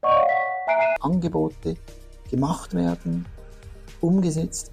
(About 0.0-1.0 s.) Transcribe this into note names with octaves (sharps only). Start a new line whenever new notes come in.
D5 D#5 F#5 C#6
C#5 F5 F#5
F#5 B6
E5 G#5 A#5 F#6 C7 D7
F#6 C7 D#7 E7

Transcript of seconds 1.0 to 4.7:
Angebote gemacht werden, umgesetzt